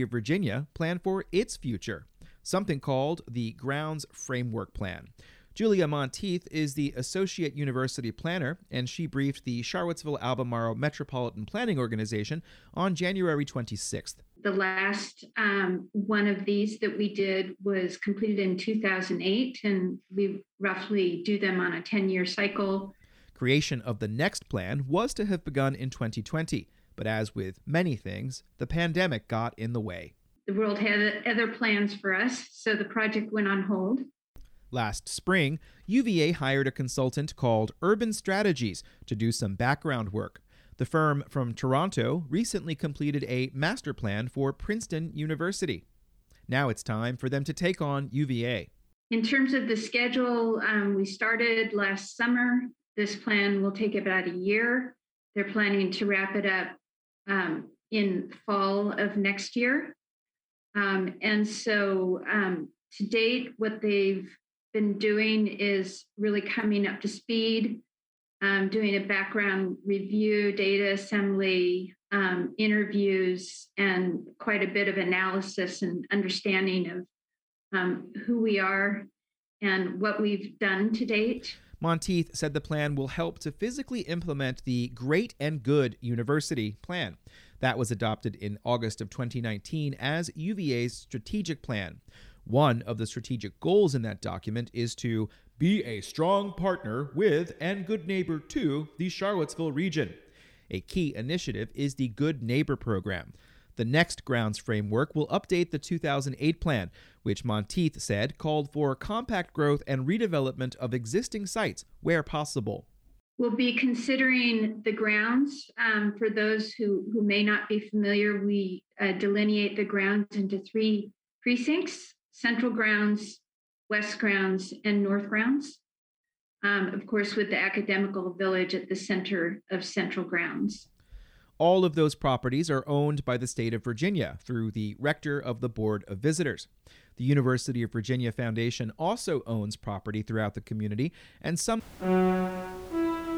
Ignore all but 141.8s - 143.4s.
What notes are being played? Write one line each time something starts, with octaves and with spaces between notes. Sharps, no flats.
F#3
E4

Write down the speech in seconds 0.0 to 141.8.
of Virginia plan for its future? Something called the Grounds Framework Plan. Julia Monteith is the Associate University Planner, and she briefed the Charlottesville Albemarle Metropolitan Planning Organization on January 26th. The last um, one of these that we did was completed in 2008, and we roughly do them on a 10 year cycle. Creation of the next plan was to have begun in 2020, but as with many things, the pandemic got in the way the world had other plans for us, so the project went on hold. Last spring, UVA hired a consultant called Urban Strategies to do some background work. The firm from Toronto recently completed a master plan for Princeton University. Now it's time for them to take on UVA. In terms of the schedule, um, we started last summer. This plan will take about a year. They're planning to wrap it up um, in fall of next year. Um, and so um, to date, what they've been doing is really coming up to speed, um, doing a background review, data assembly, um, interviews, and quite a bit of analysis and understanding of um, who we are and what we've done to date. Monteith said the plan will help to physically implement the Great and Good University plan. That was adopted in August of 2019 as UVA's strategic plan. One of the strategic goals in that document is to be a strong partner with and good neighbor to the Charlottesville region. A key initiative is the Good Neighbor Program. The next grounds framework will update the 2008 plan, which Monteith said called for compact growth and redevelopment of existing sites where possible. We'll be considering the grounds. Um, for those who, who may not be familiar, we uh, delineate the grounds into three precincts central grounds, west grounds, and north grounds. Um, of course, with the academical village at the center of central grounds. All of those properties are owned by the state of Virginia through the rector of the Board of Visitors. The University of Virginia Foundation also owns property throughout the community, and some